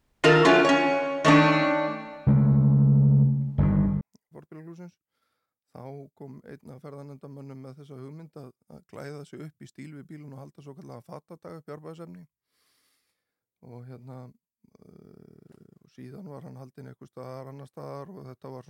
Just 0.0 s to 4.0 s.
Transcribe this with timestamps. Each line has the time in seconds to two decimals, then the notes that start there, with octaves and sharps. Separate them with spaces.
0.24 D#3 F4 A4 A#4
0.45 F#3 A3 C#4 F4
0.65 C#4 C#5
1.24 D#3 A3 C#4 D4
2.27 C#3 G#3 A3
3.58 G1 G2 A#2 D#3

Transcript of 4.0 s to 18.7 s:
Fordbílaklúsins. Þá kom einn af ferðanemdamönnum með þessa hugmynd að, að glæða sig upp í stíl við bílun og halda svo kallega fatadaga arbæðsefni. Og hérna, uh, og síðan var hann haldinn eitthvað staðar annar staðar og þetta var